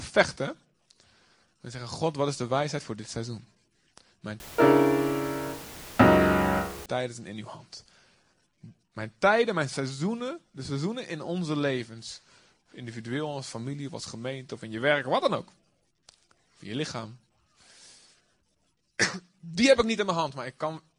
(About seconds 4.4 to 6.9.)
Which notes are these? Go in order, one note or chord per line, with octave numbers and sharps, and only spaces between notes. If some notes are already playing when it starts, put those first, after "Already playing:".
C#3 D4 E4 A#4
C#2 F#2 D#4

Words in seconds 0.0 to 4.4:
vechten. Maar zeggen, God, wat is de wijsheid voor dit seizoen? Mijn